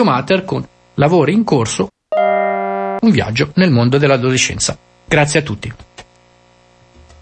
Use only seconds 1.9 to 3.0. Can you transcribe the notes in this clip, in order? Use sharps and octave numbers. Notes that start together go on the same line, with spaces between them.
D#5
G3 F5